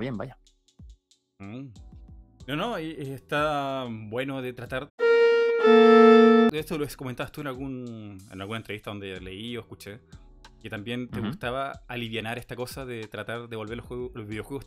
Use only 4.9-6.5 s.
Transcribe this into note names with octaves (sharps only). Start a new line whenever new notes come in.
A#4
A#3 A4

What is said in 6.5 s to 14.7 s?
Esto lo comentabas tú en, algún, en alguna entrevista donde leí o escuché. Que también te gustaba aliviar esta cosa de tratar de volver los, juegos, los videojuegos